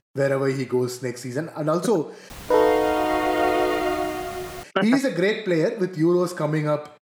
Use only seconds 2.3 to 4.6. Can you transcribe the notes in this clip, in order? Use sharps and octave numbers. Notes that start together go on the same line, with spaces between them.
D#4 F#4 A4 B4 D#5 F5